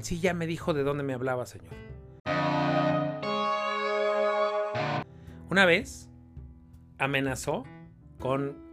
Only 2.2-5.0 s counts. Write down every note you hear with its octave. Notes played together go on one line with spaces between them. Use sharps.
F2 D3 D#5
G#3 C#5
A#2 D3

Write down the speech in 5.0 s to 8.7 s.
Una vez amenazó con